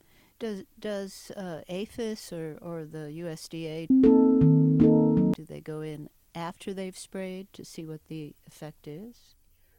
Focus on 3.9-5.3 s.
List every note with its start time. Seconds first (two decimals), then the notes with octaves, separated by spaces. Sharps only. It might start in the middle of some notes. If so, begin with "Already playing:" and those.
Already playing: C4
4.04 A#3 D#4 A4
4.41 D#3
4.80 A#3 D#4 A4
5.17 F#3